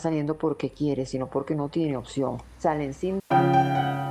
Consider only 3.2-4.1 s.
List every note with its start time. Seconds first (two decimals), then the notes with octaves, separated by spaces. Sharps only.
3.30 C#3 F3 G5
3.53 G5
3.75 F#5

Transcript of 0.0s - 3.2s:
saliendo porque quiere, sino porque no tiene opción. Salen sin